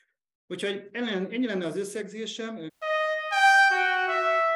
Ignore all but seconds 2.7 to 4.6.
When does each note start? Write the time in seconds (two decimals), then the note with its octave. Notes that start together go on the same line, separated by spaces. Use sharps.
2.82 D#5
3.32 G5
3.71 F#4
4.08 E5